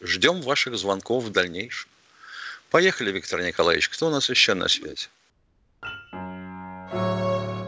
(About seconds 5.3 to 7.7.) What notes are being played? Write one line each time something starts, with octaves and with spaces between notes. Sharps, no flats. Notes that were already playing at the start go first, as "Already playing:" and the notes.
F6 E7 F#7
F#2
D1 F#3 C#5 E5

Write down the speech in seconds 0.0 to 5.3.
Ждем ваших звонков в дальнейшем. Поехали, Виктор Николаевич. Кто у нас еще на связи?